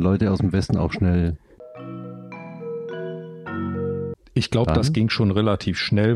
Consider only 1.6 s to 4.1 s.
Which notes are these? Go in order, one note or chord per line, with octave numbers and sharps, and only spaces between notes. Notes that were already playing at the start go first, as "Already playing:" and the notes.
Already playing: B4 D#5
B2 F#3 C#4 E4
B4
E3 G#3 B3
A#4
E3 B3 F#4
F#2 C#3 F#3 A#3 E4
A#4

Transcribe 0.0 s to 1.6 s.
Leute aus dem Westen auch schnell